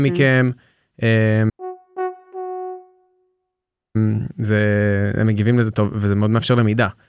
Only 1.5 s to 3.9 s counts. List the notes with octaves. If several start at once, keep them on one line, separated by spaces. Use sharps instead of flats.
F#4
F#4
F#4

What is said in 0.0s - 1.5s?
מכם, אמ,